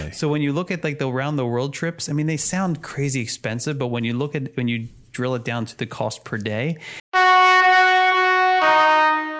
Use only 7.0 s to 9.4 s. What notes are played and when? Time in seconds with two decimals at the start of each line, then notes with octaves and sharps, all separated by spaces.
7.14 F#4
7.63 F#4
8.12 F#4
8.61 D#4